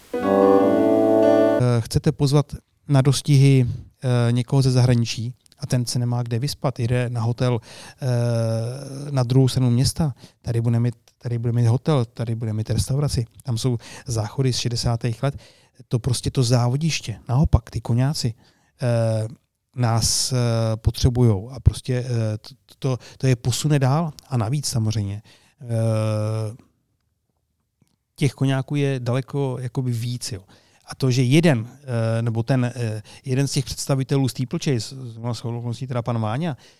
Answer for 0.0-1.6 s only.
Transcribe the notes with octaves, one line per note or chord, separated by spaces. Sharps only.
B3
G2 C#4
D4
A2 D4
D4
D4